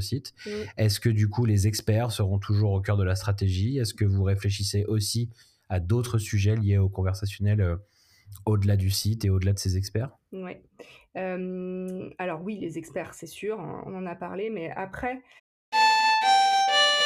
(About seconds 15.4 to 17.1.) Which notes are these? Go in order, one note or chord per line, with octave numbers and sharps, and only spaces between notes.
A5
G5
D5